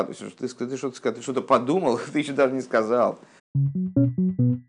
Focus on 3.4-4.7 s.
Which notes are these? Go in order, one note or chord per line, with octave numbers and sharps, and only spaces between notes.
C#3
F#3
B2 C#4
F#3
B2 B3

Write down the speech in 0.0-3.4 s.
То есть, ты, ты что-то ты что-то подумал, ты еще даже не сказал.